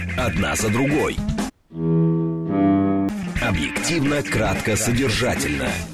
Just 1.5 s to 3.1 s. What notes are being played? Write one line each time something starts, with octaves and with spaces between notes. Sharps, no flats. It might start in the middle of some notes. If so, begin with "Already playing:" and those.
E2
G2